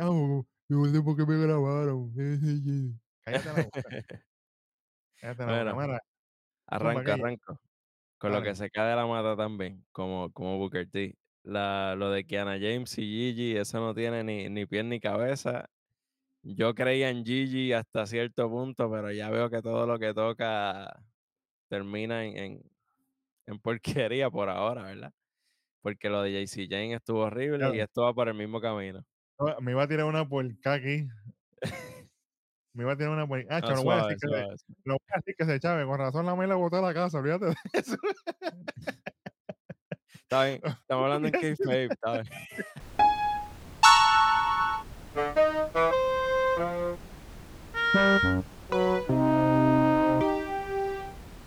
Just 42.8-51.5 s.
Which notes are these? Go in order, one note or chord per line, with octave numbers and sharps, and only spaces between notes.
G#5
A5 A#5 C#6 E6 F#6
D3
D#4
E3
C5
F3
A#4
G3
F#2
F#3 B4
C3 D#4
G4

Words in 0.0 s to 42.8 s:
Oh, yo no sé por qué me grabaron. Cállate la boca. Cállate la boca. Bueno. Mira, Arranco, aquella. arranco. Con lo que se cae de la mata también, como, como Booker T. La, lo de Kiana James y Gigi, eso no tiene ni, ni pie ni cabeza. Yo creía en Gigi hasta cierto punto, pero ya veo que todo lo que toca termina en, en, en porquería por ahora, ¿verdad? Porque lo de JC Jane estuvo horrible y esto va por el mismo camino. me iba a tirar una puerca aquí. Me iba a tirar una puerca. Ah, Ah, no voy a decir que se-. Lo voy a decir que se chave, con razón la me botó a la casa, olvídate de eso. Está bien, estamos hablando en está bien.